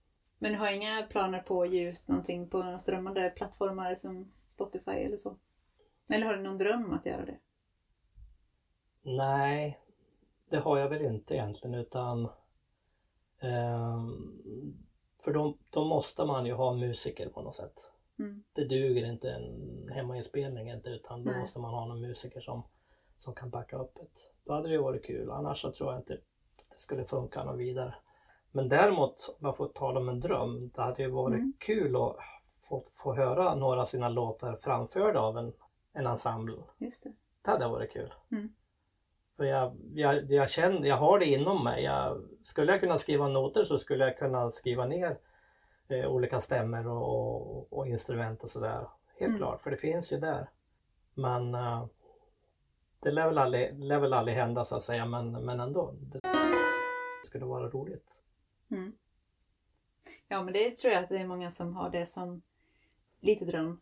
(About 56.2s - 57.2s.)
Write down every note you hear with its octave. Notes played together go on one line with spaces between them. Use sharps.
F#4
D#4
F4
B4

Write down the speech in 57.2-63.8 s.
skulle vara roligt. Mm. Ja, men det tror jag att det är många som har det som lite dröm.